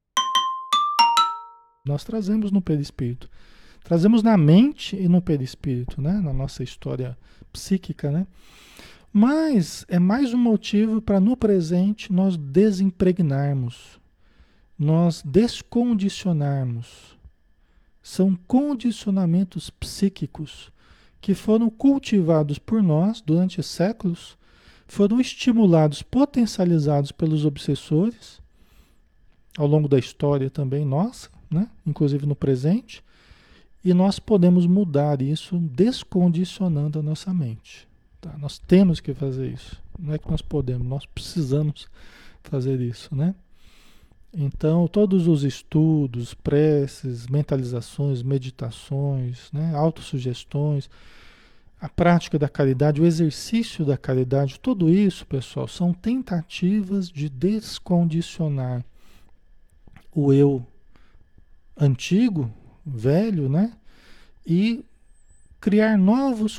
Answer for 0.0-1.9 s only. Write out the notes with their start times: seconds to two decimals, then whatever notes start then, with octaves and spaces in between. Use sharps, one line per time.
0.17 C6
0.35 C6
0.73 D6
0.99 A#5
1.17 E6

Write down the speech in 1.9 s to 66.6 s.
Nós trazemos no perispírito. Trazemos na mente e no perispírito, né? na nossa história psíquica, né? Mas é mais um motivo para no presente nós desimpregnarmos, nós descondicionarmos. São condicionamentos psíquicos que foram cultivados por nós durante séculos, foram estimulados, potencializados pelos obsessores ao longo da história também nossa, né? inclusive no presente, e nós podemos mudar isso descondicionando a nossa mente. Tá? Nós temos que fazer isso. Não é que nós podemos, nós precisamos fazer isso, né? Então, todos os estudos, preces, mentalizações, meditações, né, autossugestões, a prática da caridade, o exercício da caridade, tudo isso, pessoal, são tentativas de descondicionar o eu antigo, velho, né? E criar novos